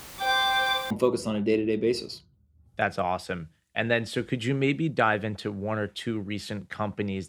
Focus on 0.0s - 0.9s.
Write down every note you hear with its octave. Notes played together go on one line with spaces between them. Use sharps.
C5 G5 D6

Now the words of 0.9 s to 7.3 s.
I'm focused on a day-to-day basis that's awesome and then, so could you maybe dive into one or two recent companies